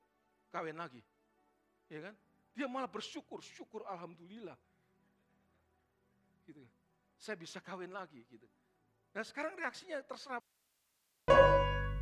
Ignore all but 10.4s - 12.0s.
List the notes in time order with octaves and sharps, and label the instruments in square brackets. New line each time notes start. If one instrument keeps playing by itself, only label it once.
[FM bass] G1 [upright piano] B4 C#5